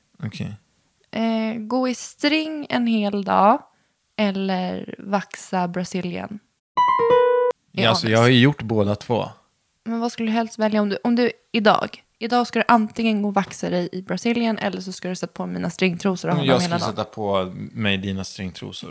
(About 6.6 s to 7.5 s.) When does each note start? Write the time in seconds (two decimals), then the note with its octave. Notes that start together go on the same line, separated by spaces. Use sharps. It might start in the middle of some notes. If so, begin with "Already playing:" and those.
6.77 B5
6.88 C6
6.99 A#4
7.10 B4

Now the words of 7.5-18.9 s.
i Ja, alltså, jag har ju gjort båda två. Men vad skulle du helst välja om du, om du idag? Idag ska du antingen gå och vaxa dig i Brasilien eller så ska du sätta på mina stringtrosor och ha dem Jag hela dagen. sätta på mig dina stringtrosor.